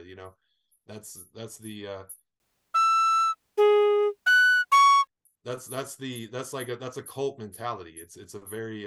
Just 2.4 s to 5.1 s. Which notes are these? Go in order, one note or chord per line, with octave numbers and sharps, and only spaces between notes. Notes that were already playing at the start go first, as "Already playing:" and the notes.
E6
G#4
F#6
C#6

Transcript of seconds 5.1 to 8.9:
that's, that's the, that's like a, that's a cult mentality. It's, it's a very,